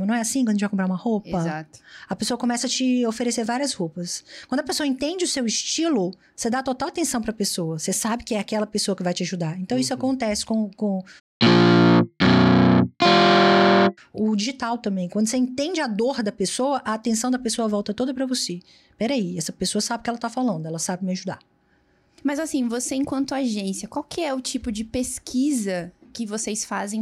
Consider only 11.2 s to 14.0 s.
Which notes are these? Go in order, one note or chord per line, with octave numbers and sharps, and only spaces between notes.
A#2 F3
F#2 B2
G3 F4